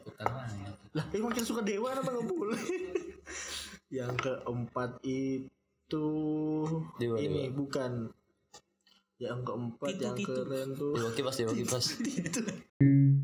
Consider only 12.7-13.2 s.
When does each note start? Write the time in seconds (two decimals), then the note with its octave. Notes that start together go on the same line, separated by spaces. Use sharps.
12.81 C#3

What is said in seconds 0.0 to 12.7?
Tanah Lah emang kita suka Dewa apa nggak boleh? Yang keempat itu Dewa, ini bukan. Yang keempat yang keren tuh. Dewa kipas Dewa kipas Itu